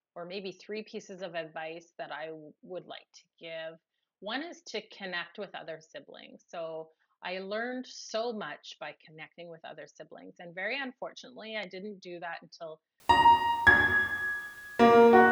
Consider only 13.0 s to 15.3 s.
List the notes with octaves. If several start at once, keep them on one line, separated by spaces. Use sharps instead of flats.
A#5
G#6
A#3
F#4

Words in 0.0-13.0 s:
or maybe three pieces of advice that I would like to give. One is to connect with other siblings. So I learned so much by connecting with other siblings. And very unfortunately, I didn't do that until